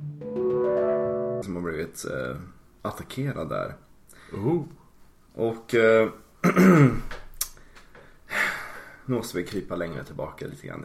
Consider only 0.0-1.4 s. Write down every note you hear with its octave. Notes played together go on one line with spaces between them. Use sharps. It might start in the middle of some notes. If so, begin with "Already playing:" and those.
Already playing: D3
A3 B4
F#4
D3 B4
D5
A3 E5
B2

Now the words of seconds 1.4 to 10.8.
som har blivit eh, attackerade där. Oh. Och eh, nu måste vi krypa längre tillbaka lite grann